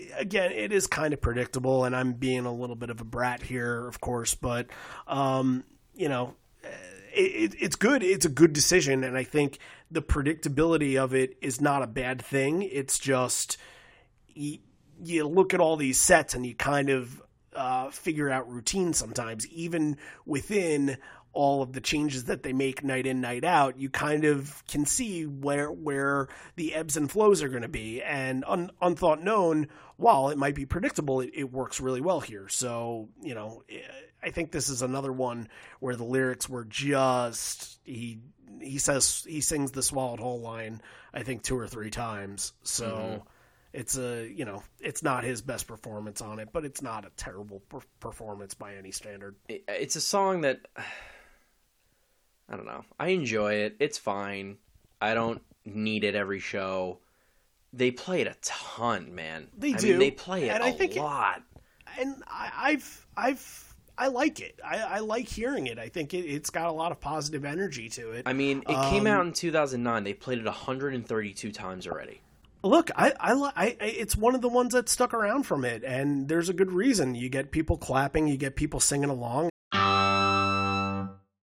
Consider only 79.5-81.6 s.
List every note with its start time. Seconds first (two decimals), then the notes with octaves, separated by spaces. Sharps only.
79.74 G2 E6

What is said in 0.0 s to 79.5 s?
again, it is kind of predictable, and I'm being a little bit of a brat here, of course, but um, you know, it, it's good. It's a good decision, and I think the predictability of it is not a bad thing. It's just you, you look at all these sets and you kind of uh, figure out routine sometimes, even within all of the changes that they make night in night out you kind of can see where where the ebbs and flows are going to be. And un, unthought known while it might be predictable it, it, works really well here. So you know i think this is another one where the lyrics were just he he says he sings the swallowed whole line i think two or three times. So mm-hmm it's a you know it's not his best performance on it, but it's not a terrible per- performance by any standard. It's a song that I don't know. I enjoy it. It's fine. I don't need it every show. They play it a ton, man. They I do. Mean, they play it and a I think lot. It, and I, have I've I like it. I, I, like hearing it. I think it, has got a lot of positive energy to it. I mean, it um, came out in 2009. They played it 132 times already. Look, I, I, I, it's one of the ones that stuck around from it, and there's a good reason. You get people clapping, you get people singing along.